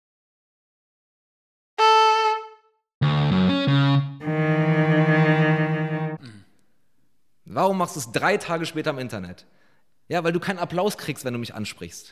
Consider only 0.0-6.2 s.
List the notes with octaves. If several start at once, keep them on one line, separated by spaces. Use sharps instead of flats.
A4
D2
F#2
C#4
C#3
D#3 E3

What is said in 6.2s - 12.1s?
Mhm. Warum machst du es drei Tage später im Internet? Ja, weil du keinen Applaus kriegst, wenn du mich ansprichst.